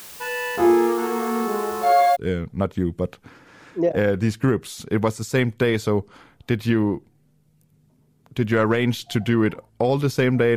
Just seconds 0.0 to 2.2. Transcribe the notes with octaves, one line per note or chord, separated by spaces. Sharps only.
B4 A5 B5
A#3 F4 G#4 A4
F#4 A4
G#3
C#5 F5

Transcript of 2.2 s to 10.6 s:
Uh, not you, but Yeah. uh, these groups. It was the same day. So, did you did you arrange to do it all the same day?